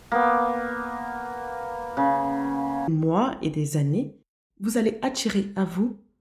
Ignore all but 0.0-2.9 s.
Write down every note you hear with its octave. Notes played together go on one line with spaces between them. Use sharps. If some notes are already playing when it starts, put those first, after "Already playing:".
A#3 B3
C#3